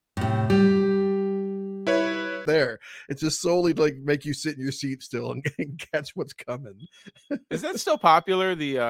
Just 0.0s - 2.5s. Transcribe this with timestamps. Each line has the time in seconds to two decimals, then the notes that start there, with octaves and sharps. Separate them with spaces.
0.17 A2 C3
0.50 G3 G4
1.87 E4 B4 C#5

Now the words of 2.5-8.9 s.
there. It's just solely to, like make you sit in your seat still and, and catch what's coming. Is that still popular? The uh,